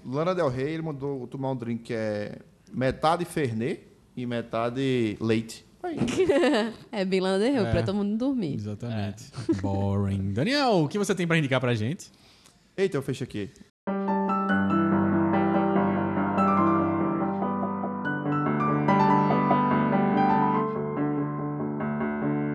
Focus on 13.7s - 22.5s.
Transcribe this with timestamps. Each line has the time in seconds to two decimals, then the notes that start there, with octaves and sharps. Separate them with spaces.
13.87 G3 G5
14.08 G3 A5
14.28 G3 E6
14.49 G2 F#6
14.70 E3 E6
14.92 G1
15.13 E3
15.33 G3
15.54 G3
15.75 G1
15.96 G1
16.16 G2
16.37 G3 E6
16.48 D6
16.57 E3 C6
16.67 D6
16.79 G2
17.00 G1
17.20 G3
17.42 B3
17.63 B3
17.84 B3
18.04 D3 F#6
18.25 D3
18.32 E6
18.46 D2
18.60 D6
18.68 D3
18.88 G3 B5
19.00 A5
19.08 D3 B5
19.30 B3
19.51 B3
19.71 D2
19.92 G3
20.13 D3 G5
20.29 D3 A5
20.42 B5
20.54 A3 C6
20.76 D2
20.97 D3
21.18 D3
21.39 D3
21.60 D2
21.80 D2
22.00 D2
22.22 D3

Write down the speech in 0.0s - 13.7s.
Lana Del Rey, ele mandou tomar um drink que é metade Fernet e metade leite. É bem Lana Del Rey, É. pra todo mundo dormir. Exatamente. Boring. Daniel, o que você tem pra indicar pra gente? Eita, eu fecho aqui.